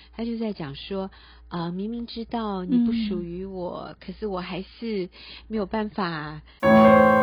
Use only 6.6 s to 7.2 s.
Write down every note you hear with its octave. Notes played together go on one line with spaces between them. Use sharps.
A2 E3 C#5
C5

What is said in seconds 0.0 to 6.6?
他就在讲说啊、呃，明明知道你不属于我，嗯、可是我还是没有办法，